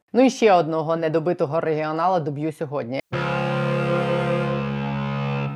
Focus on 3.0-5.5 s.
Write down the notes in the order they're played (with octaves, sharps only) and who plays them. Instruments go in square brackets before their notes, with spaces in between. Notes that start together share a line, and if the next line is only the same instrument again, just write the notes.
[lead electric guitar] C#2 [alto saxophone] F3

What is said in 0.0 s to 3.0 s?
Ну і ще одного недобитого регіонала доб'ю сьогодні.